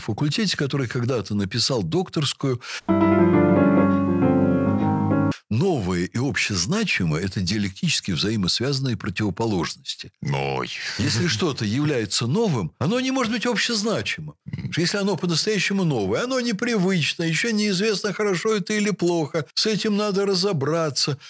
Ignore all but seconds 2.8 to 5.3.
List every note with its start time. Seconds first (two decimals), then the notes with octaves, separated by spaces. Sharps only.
2.89 G2 E4
3.01 G2 E4
3.11 F4
3.18 F3 E4
3.33 D3 D4
3.49 G2
3.56 C#4
3.63 G2
3.77 G2 C#4
3.92 G2
4.08 F3
4.22 D3 C4
4.37 G2
4.52 G2
4.66 G#2
4.81 D#3
4.96 G#2
5.11 D#3 C#4